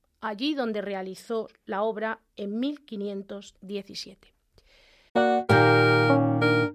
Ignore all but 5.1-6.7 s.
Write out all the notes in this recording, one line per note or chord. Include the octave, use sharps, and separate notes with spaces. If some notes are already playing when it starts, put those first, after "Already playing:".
A#3 F#4 D5 F#5
A#2 D#3 A#3 G4 A#4 G6
C#4
D4 A#4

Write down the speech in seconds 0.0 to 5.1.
allí donde realizó la obra en 1517.